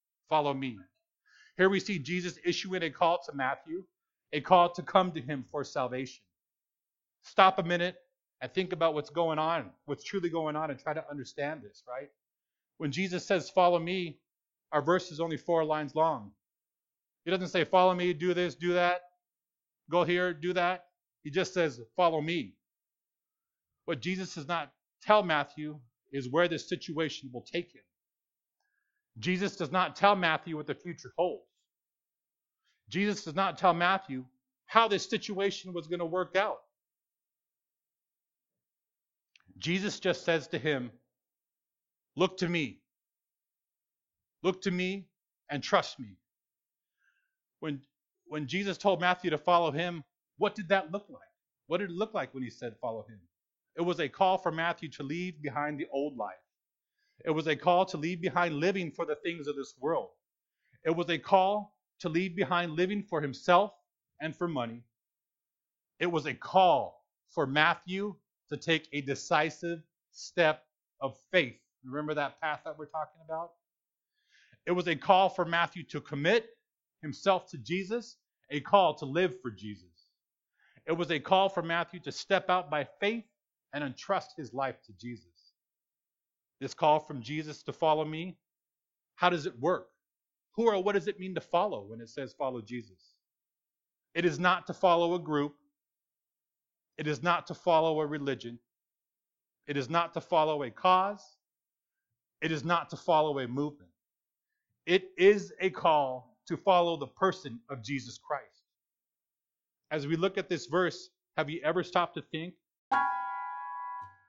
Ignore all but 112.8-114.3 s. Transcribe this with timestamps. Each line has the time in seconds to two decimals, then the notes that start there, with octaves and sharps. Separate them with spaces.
112.91 G5 G#5 B5 C#6 F6 G#6